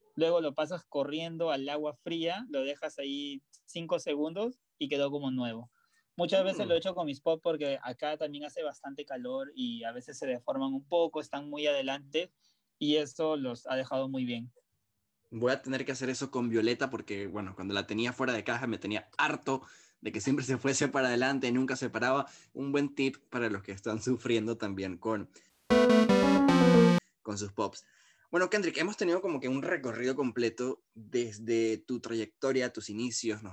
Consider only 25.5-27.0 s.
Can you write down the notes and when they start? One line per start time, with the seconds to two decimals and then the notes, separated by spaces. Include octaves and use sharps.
25.70 A3 B3
25.89 A3
26.09 G3 B3
26.23 C#4
26.35 C#4
26.48 F3 C4
26.61 B3
26.74 A#3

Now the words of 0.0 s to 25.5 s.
Luego lo pasas corriendo al agua fría, lo dejas ahí 5 segundos y quedó como nuevo. Muchas veces lo he mm. hecho con mis pop porque acá también hace bastante calor y a veces se deforman un poco, están muy adelante y eso los ha dejado muy bien. Voy a tener que hacer eso con Violeta porque, bueno, cuando la tenía fuera de caja me tenía harto de que siempre se fuese para adelante y nunca se paraba. Un buen tip para los que están sufriendo también con,